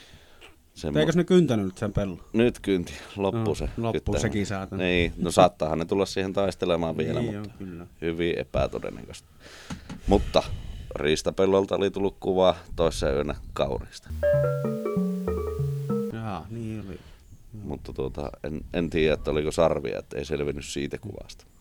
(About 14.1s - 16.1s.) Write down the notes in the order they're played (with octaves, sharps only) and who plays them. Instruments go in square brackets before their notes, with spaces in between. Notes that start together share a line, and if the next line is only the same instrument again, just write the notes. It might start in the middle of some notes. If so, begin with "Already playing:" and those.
Already playing: [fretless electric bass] D#2
[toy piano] D5
[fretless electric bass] C#3
[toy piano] B4
[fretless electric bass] A3 [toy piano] A4
[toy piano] G#4
[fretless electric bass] F#3
[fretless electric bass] D#2 [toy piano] A4
[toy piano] G#4
A4
[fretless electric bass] C#3
[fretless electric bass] G#3 [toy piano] A#4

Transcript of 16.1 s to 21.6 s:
Jaa, niin oli. Mutta tuota, en, en tiedä, että oliko sarvia, että ei selvinnyt siitä kuvasta.